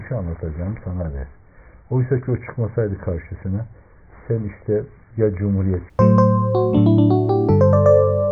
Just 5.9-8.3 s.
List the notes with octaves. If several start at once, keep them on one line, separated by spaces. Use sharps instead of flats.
A2 F#3 A3 C5
C5
F#4
A2 F#3 A3 D4
E4
D4
F#4
G4
G2 D3 G3 A4
C5
D5
D5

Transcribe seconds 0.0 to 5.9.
bir şey anlatacağım sana der. Oysa ki o çıkmasaydı karşısına sen işte ya Cumhuriyet